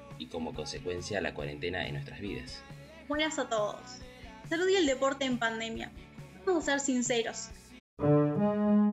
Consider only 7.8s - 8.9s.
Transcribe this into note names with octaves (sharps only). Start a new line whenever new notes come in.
D3
G#3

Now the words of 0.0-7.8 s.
y como consecuencia la cuarentena en nuestras vidas. Buenas a todos. Salud y el deporte en pandemia. Vamos a ser sinceros.